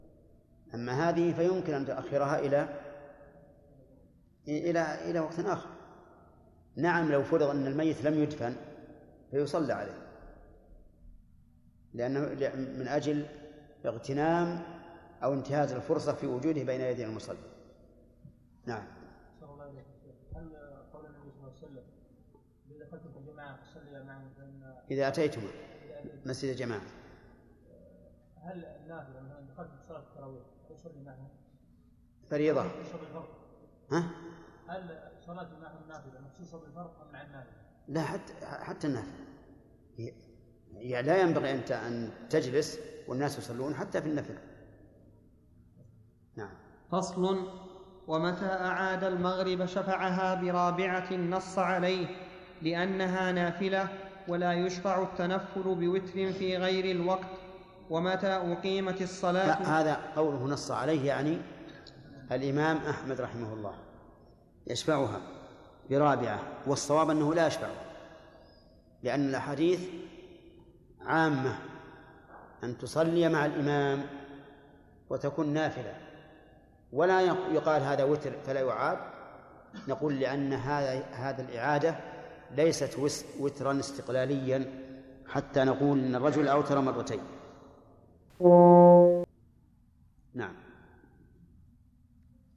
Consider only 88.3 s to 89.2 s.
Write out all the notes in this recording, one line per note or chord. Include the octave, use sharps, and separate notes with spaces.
F3